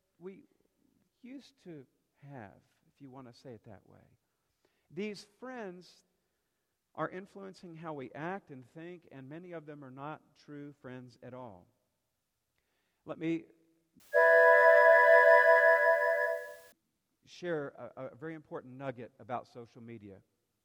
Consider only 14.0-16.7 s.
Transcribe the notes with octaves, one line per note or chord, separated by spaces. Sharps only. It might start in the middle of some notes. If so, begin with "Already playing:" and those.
B4 D5 E5 G#6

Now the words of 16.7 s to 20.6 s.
share a, a very important nugget about social media.